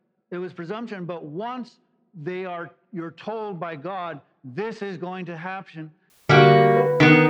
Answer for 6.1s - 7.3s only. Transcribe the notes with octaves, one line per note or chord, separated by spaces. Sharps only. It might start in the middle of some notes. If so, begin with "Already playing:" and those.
D3 G3 A#3 F#4
B4
D#3 B3